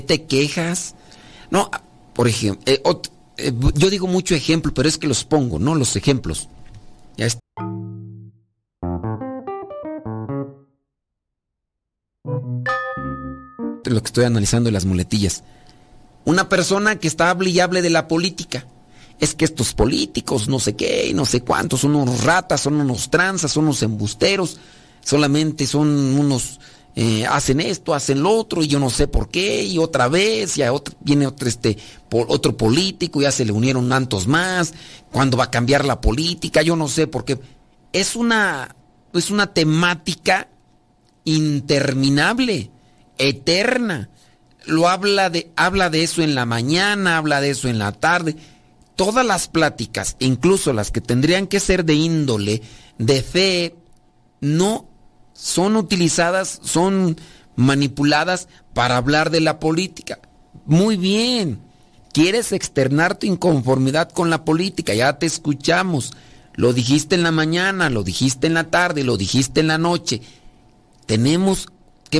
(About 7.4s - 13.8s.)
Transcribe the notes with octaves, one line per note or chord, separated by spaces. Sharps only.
A2 F#3 E4
F2
A2
C4
G4
D5
D#4
A2
C#3
B2 D3 B4
B2 B3
C5 G5 D#6 A6
C#2 C4
A#3 D4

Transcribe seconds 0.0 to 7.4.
te quejas? No, por ejemplo, eh, eh, yo digo mucho ejemplo, pero es que los pongo, ¿no? Los ejemplos. Ya es